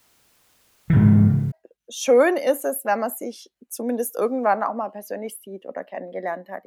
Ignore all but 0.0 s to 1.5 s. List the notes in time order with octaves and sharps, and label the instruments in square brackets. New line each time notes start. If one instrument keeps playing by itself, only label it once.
[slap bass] E3
C#3
G#2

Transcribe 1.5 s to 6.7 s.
schön ist es, wenn man sich zumindest irgendwann auch mal persönlich sieht oder kennengelernt hat.